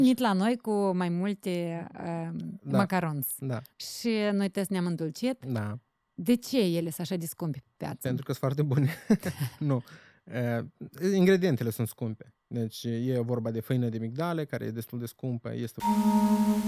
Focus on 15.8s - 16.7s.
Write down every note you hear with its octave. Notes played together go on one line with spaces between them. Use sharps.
G#3 A3 A#5